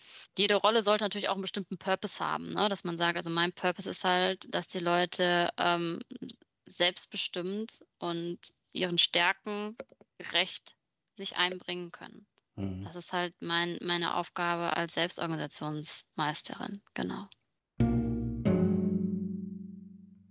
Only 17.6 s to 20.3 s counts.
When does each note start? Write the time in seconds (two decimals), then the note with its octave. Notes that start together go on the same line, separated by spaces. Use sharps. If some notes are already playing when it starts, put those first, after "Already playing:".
17.80 B1 A#2 A#3
18.45 G2 F3 F#3 G#3